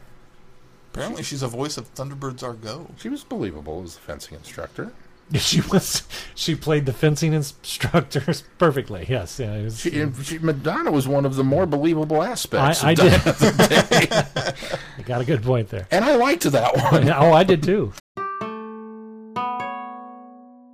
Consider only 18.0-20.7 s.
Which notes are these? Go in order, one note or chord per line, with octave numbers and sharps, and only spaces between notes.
G4
A3
B3
C#5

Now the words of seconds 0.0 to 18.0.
Apparently, she's a voice of Thunderbirds Are Go. She was believable as the fencing instructor. She was. She played the fencing instructors perfectly. Yes, yeah. It was, She, and she, Madonna was one of the more believable aspects. I, I did. Di- you got a good point there. and I liked to that one. oh, I did too.